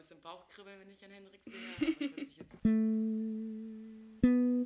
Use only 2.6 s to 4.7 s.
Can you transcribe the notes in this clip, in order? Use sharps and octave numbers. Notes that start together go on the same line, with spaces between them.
A3
B3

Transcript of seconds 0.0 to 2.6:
bisschen Bauchkribbeln, wenn ich an Hendrik sehe. Aber das hat sich jetzt